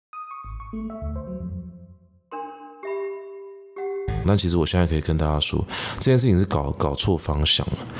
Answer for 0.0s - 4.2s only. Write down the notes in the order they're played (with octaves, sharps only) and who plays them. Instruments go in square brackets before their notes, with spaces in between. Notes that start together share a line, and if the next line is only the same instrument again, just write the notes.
[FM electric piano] D#6
C#6
G#1
C#6
A3
E5
D2
C5
F#3
F2
[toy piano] D4 A#4 C6
G4 E5 B5
G4 F#5
[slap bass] G#1 A2 [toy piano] A4 F#5